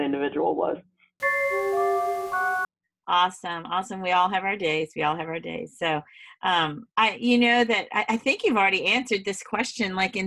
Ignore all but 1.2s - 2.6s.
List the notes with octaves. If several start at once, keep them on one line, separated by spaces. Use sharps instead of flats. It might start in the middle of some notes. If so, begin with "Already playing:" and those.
C#5 C#6 A6 C7
G4
F5 D6
F#5 C#6 F#6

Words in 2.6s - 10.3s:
Awesome, awesome. We all have our days. We all have our days. So, um, I, you know that I, I think you've already answered this question like in